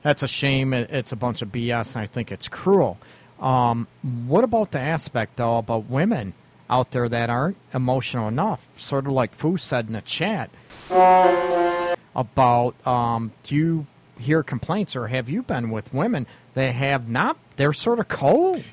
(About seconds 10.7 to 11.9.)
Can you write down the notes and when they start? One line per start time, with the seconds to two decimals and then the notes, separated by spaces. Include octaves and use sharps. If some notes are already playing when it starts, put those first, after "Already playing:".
10.92 F#3
11.24 F3
11.55 F3